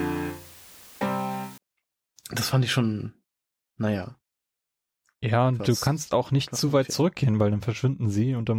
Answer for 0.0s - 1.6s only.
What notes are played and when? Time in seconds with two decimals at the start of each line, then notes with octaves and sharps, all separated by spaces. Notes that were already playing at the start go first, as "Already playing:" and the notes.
Already playing: F2 D3 F3
1.01 C3 G3 C4